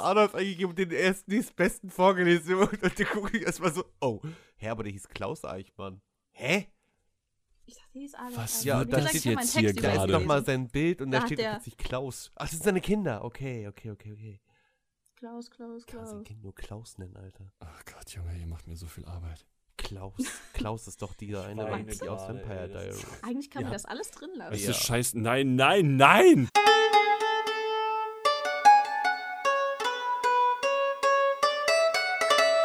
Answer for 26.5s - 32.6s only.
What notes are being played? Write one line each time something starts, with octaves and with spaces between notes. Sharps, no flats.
G#4
A4
G#4
A4
A4
D5
F#5
G#5
A5
F#5
C#5
A4
B4
B4
C#5
C#5
D5
E5
F#5
E5
D5
E5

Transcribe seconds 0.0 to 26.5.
Adolf eingegeben und den ersten, den besten vorgelesen und dann gucke ich erstmal so, oh, hä, aber der hieß Klaus Eichmann. Hä? Ich dachte, der hieß Adolf Was. Ja, dann gesagt, meinen jetzt hier über Da ist gerade. nochmal sein Bild und da, Da steht plötzlich Klaus. Ach, das sind seine Kinder. Okay, okay, okay, okay. Klaus, Klaus, Kann man sein Klaus. Kind nur Klaus nennen, Alter. Ach Gott, Junge, ihr macht mir so viel Arbeit. Klaus. Klaus ist doch dieser eine, die aus Vampire Diaries. Eigentlich kann man Ja. das alles drin lassen. Das Ja. ist scheiße. Nein, nein, nein!